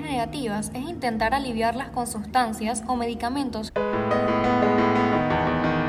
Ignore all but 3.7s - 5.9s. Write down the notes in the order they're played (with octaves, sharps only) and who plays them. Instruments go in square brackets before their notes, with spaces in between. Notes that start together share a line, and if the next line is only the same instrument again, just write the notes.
[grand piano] G#3 B4
A2
B3 D#5
A2
B3
G#3
A2
B3
D#3
E2
E2
D#3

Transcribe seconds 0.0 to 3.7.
negativas es intentar aliviarlas con sustancias o medicamentos